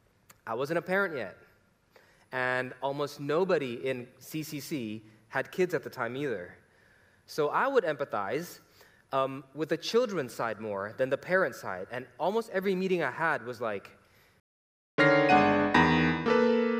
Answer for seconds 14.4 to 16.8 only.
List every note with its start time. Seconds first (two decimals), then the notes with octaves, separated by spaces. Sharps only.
14.98 D3 D#3 C#5 F6 A#6 C7
15.29 G1 G#3 D4 F#5 D#7
15.74 E2 D#3 B5 A#6
16.26 A#3 A4 B4